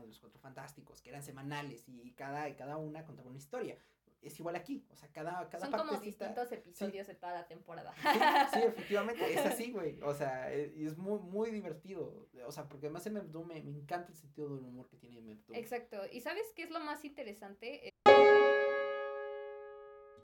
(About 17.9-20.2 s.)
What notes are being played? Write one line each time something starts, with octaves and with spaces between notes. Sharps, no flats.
G#4 C#5